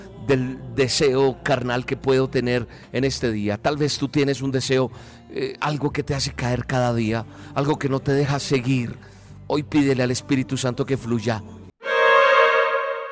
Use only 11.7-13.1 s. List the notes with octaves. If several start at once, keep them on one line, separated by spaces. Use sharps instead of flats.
A#4 C5 C#5 D#5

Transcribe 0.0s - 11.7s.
del deseo carnal que puedo tener en este día. Tal vez tú tienes un deseo, eh, algo que te hace caer cada día, algo que no te deja seguir. Hoy pídele al Espíritu Santo que fluya.